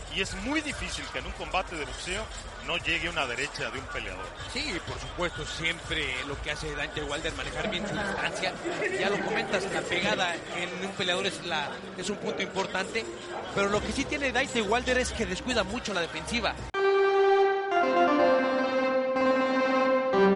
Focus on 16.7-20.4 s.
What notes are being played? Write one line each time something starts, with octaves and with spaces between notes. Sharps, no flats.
G4 G5
F4 F5
C4 C5
F4 F5
D4 D5
C4 C5
C4 C5
G3 G4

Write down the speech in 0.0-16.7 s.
Y es muy difícil que en un combate de boxeo no llegue una derecha de un peleador. Sí, por supuesto, siempre lo que hace Dante Wilder manejar bien su distancia. Ya lo comentas, la pegada en un peleador es la es un punto importante, pero lo que sí tiene Dante Wilder es que descuida mucho la defensiva.